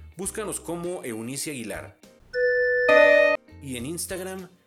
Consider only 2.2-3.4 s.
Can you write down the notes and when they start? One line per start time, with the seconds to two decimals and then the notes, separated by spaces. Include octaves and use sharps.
2.34 B4 A6
2.89 D4 D#5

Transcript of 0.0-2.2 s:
búscanos como Eunice Aguilar